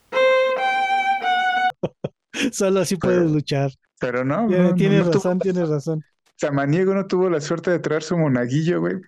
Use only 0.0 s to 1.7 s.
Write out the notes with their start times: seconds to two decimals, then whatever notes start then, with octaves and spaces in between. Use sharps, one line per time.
0.13 C5
0.59 G5
1.23 F#5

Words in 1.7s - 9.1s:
solo así puedes luchar. Pero no, tienes razón, tienes razón. Samaniego no tuvo la suerte de traer su monaguillo, güey.